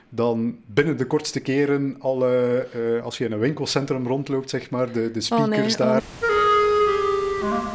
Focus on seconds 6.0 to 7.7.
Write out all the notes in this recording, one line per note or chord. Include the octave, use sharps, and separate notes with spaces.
A#4
G#4
G#4
G4
G#3
A#3